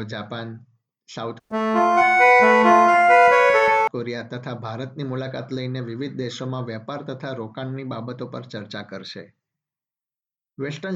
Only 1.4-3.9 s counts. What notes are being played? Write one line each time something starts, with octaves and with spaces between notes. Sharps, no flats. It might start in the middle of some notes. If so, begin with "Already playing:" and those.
A3
F4
F#5
B4
A3
F4
F5
B4
C#5
A4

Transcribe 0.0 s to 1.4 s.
જાપાન સાઉથ